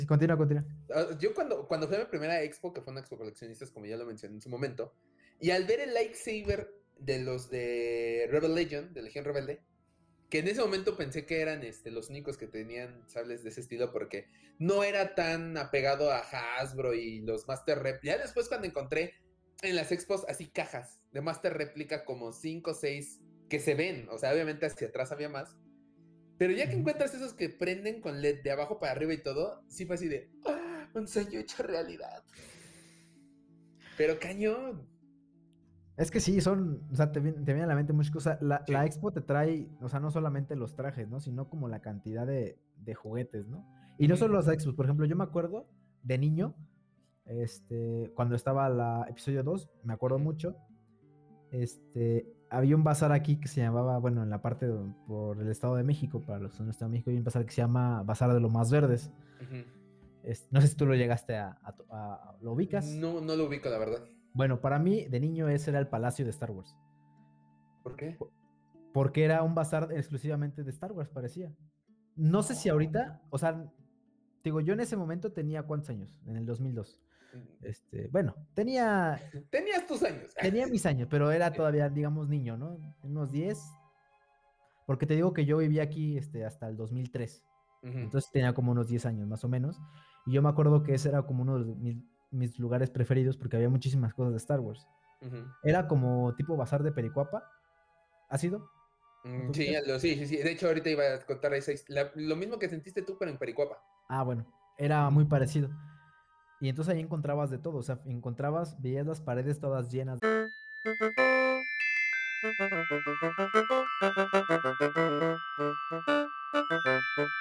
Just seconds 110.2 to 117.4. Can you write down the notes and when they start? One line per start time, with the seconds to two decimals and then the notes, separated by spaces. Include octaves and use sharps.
110.23 A3 A6
110.86 A3 C7
111.01 A3
111.18 C4 A6 D7
111.80 C7 E7
111.97 C7
112.13 G6
112.44 A3
112.60 G3
112.71 G3
112.75 E3 E6
112.91 D3
113.06 D3 D6
113.22 E3
113.38 G3 E6
113.54 A3 E6
113.70 C4 D6
113.86 E6
114.01 G3 G6
114.17 G3
114.34 G3
114.50 E3
114.65 C3
114.81 D3
114.96 E3 E6
115.09 D3
115.20 E3
115.59 D3 D6
115.92 E3
116.08 D4
116.54 D4 E6
116.70 E3 G6
116.86 C3 A6 D7
117.18 D3